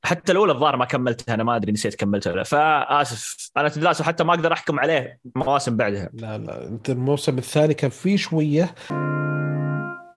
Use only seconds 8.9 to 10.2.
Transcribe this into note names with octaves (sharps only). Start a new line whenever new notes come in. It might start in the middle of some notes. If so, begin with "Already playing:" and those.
Already playing: D3 G#3 C4 F4